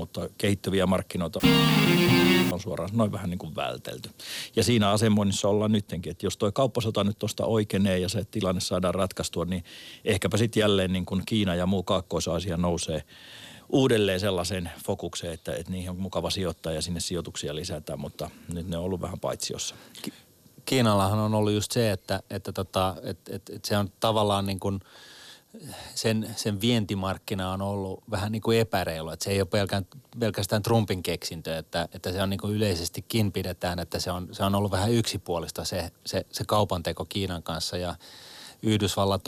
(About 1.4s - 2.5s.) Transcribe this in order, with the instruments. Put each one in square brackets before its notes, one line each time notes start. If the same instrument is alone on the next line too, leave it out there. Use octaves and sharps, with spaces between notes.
[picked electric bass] D#3 G3 C4 [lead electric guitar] A#3
[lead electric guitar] A3
G#3
F3
F3
[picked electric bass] B2 G3 C4 [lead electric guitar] F3
[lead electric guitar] F#3